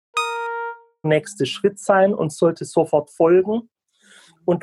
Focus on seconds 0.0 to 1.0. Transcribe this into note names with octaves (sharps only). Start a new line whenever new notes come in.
A#4 D#6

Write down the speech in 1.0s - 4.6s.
nächste Schritt sein und sollte sofort folgen. Und